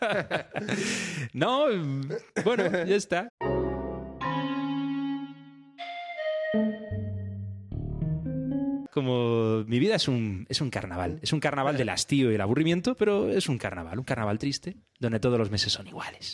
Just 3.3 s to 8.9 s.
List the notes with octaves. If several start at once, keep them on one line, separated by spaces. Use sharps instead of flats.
C2 E3 C#4 F#4 G#4 A4 E5 A#5
D#3 C4 C#4 G#5 C6
F5
D#5
A3
G2
D1
D#3
C4
C#4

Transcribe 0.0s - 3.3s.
no, bueno, ya está.